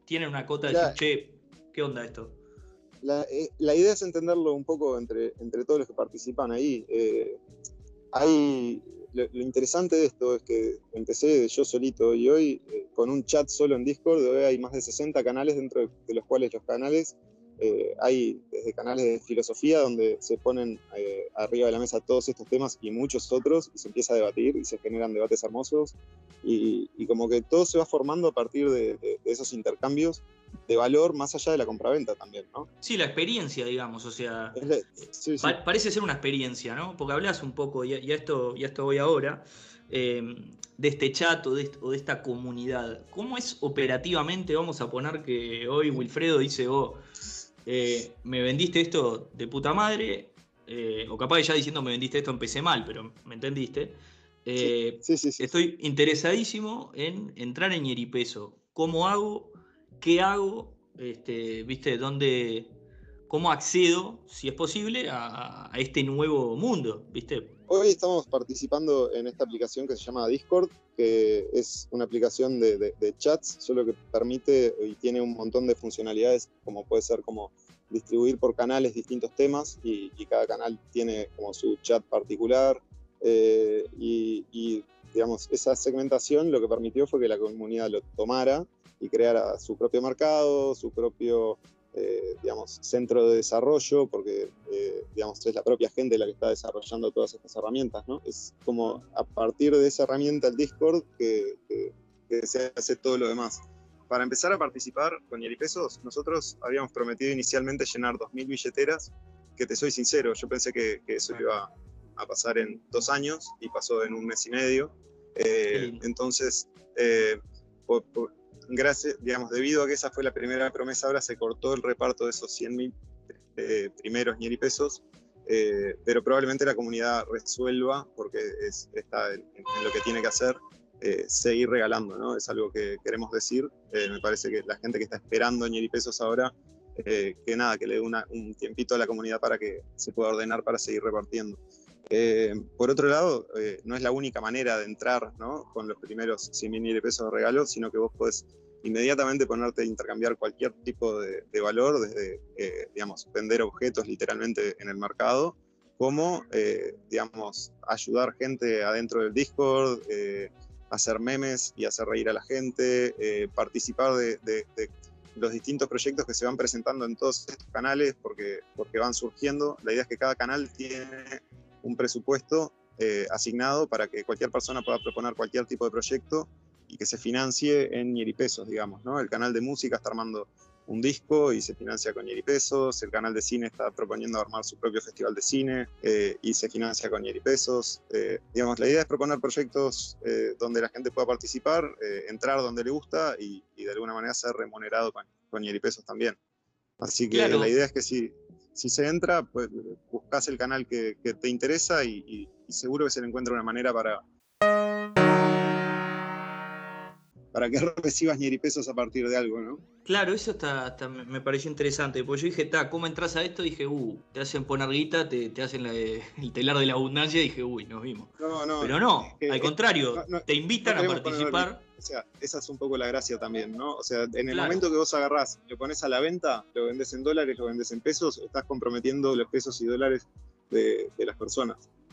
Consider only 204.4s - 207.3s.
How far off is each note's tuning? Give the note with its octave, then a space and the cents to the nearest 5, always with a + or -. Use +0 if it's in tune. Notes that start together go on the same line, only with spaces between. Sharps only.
G#3 +5 D#5 +5
D#3 -25 F#3 +0 D#4 +0